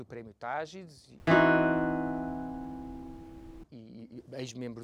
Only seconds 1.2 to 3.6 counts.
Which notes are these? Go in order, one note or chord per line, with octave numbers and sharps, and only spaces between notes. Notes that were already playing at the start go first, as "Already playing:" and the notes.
E3 C4 D#4 F#4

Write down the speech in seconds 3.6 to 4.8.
e, e ex-membro